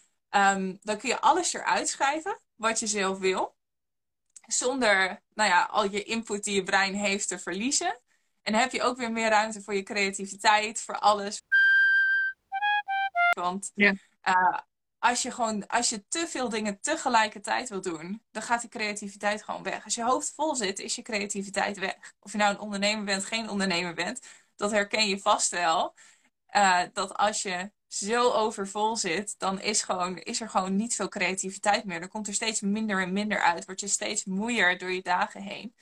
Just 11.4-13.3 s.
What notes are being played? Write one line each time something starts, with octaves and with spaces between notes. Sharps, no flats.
G6
G5
G#5
G5
F5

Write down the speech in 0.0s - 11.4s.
um, dan kun je alles eruit schrijven wat je zelf wil. Zonder nou ja, al je input die je brein heeft te verliezen. En dan heb je ook weer meer ruimte voor je creativiteit, voor alles.